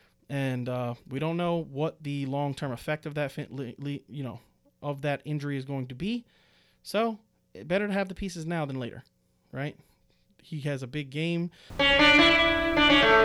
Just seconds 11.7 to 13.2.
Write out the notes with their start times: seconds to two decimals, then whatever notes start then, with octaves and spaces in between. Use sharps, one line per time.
11.79 C#4
11.99 D4
12.19 E4
12.77 D4
12.89 C#4
13.02 A3